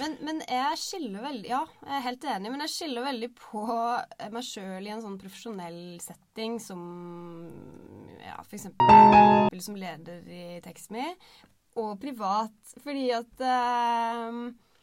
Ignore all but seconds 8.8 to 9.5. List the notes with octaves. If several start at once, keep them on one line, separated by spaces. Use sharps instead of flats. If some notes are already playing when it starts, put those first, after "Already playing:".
Already playing: B2 A#5
G#3 A5
G#5